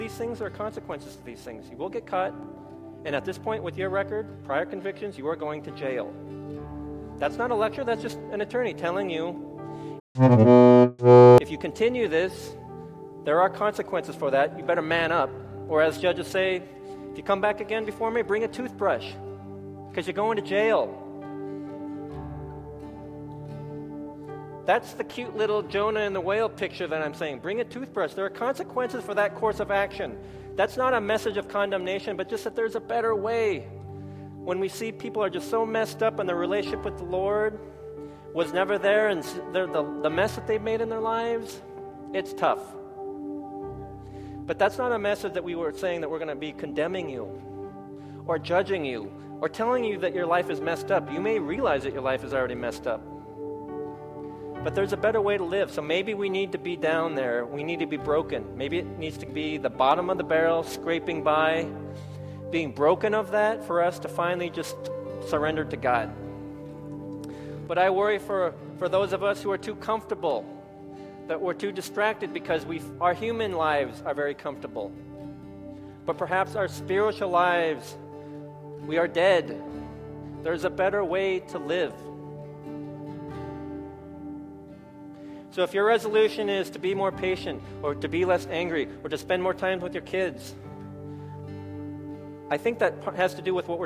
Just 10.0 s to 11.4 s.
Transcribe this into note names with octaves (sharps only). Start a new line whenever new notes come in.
C3
B2
A2
B2
B2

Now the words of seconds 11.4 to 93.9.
if you continue this, there are consequences for that. You better man up. Or as judges say, if you come back again before me, bring a toothbrush because you're going to jail. That's the cute little Jonah and the whale picture that I'm saying. Bring a toothbrush. There are consequences for that course of action. That's not a message of condemnation, but just that there's a better way. When we see people are just so messed up in their relationship with the Lord, was never there and the, the, mess that they've made in their lives, it's tough. But that's not a message that we were saying that we're going to be condemning you or judging you or telling you that your life is messed up. You may realize that your life is already messed up. But there's a better way to live. So maybe we need to be down there. We need to be broken. Maybe it needs to be the bottom of the barrel, scraping by, being broken of that for us to finally just surrender to God. But I worry for, for those of us who are too comfortable, that we're too distracted because we our human lives are very comfortable. But perhaps our spiritual lives, we are dead. There's a better way to live. So if your resolution is to be more patient, or to be less angry, or to spend more time with your kids, I think that has to do with what we're